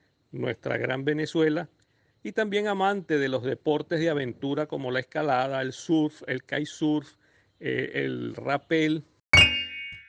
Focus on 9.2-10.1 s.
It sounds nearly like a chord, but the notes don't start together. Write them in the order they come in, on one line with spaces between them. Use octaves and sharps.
C#7 F7 D#7